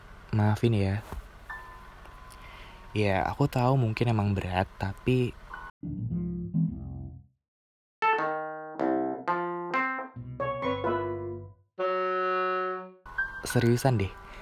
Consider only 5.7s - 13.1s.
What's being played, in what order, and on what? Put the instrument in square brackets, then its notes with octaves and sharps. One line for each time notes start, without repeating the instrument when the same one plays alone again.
[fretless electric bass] D1 D2 F#3 D4
G#1 A#2
C2 G#2 F3
E3 G#3 B3 C4
F1 C2
[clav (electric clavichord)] A4
D#3
C2
F3
C4
[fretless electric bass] C2 B2
[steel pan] C#5
[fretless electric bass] G1 [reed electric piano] C4 B4 C#5 [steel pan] C#6
[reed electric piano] A#3 F4 [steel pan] B4 E5
[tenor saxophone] F#3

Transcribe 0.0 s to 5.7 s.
maafin ya. Ya, aku tahu mungkin emang berat, tapi